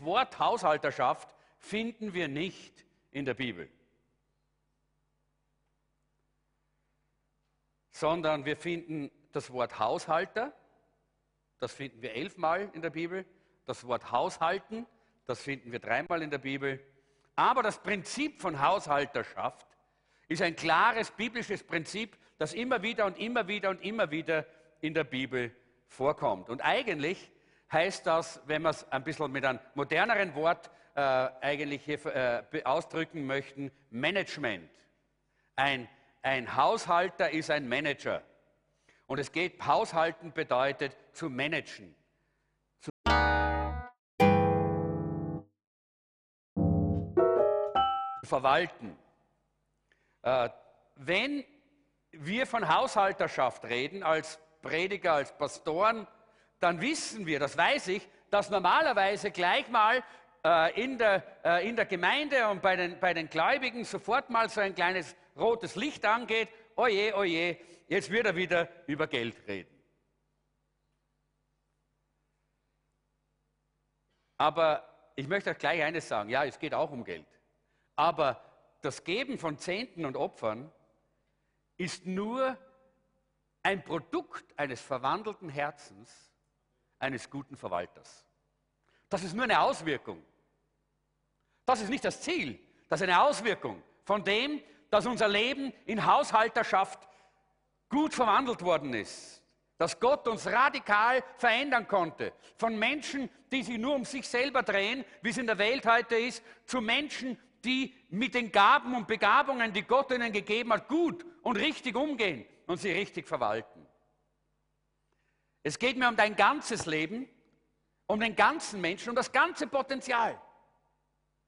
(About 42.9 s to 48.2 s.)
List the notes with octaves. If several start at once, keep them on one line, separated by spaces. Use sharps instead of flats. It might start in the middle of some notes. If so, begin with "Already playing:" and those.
D2 A#3 B3 D#4 G#4 D5
D2 G2 E3 G#4 B4 G5
E1 A1 G2
F#4 A#4 B4 E5 E6
G#4 D5 D#5 G#5
G5 E6 F#7